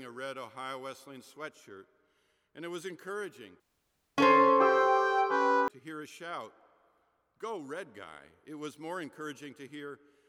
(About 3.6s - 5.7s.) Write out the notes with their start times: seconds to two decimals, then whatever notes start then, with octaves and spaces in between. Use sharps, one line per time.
4.18 C#4 A4 C5
4.60 G4 G5 C6 E6
5.30 C#4 B4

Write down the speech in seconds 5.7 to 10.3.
to hear a shout, Go, red guy. It was more encouraging to hear,